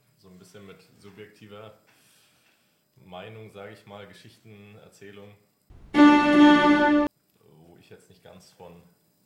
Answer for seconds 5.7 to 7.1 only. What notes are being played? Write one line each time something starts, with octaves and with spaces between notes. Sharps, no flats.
D4
D4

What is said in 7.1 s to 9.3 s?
wo ich jetzt nicht ganz von